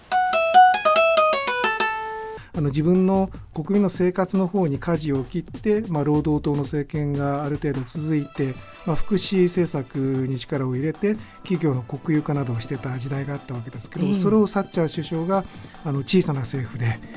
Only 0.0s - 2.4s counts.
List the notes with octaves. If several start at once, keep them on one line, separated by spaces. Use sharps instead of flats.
F#5
E5
F#5
G#5
D#5
E5
D#5
C#5
B4
A4
A4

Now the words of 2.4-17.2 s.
あの自分の国民の生活の方に舵を切って、まあ、労働党の政権がある程度続いて、まあ、福祉政策に力を入れて企業の国有化などをしてた時代があったわけですけど、それをサッチャー首相があの小さな政府で